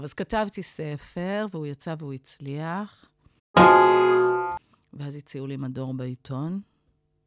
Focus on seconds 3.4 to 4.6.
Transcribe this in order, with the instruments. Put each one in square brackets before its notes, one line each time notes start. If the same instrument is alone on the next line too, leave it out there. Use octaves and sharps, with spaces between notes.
[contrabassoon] B2 [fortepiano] F3 [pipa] G#3 [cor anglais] G#4